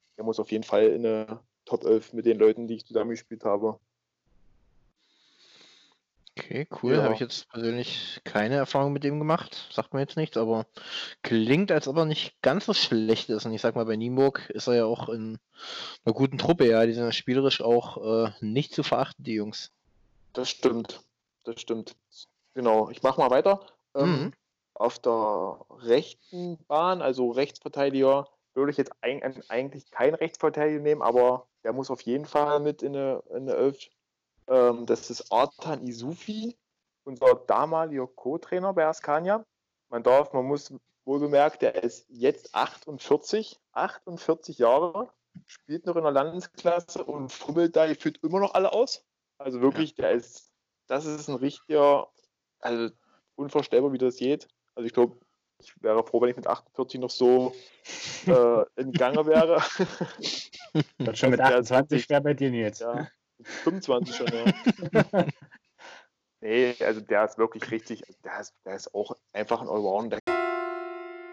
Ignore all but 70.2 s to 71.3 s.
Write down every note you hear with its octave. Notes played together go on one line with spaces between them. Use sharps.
F4 F#4 E5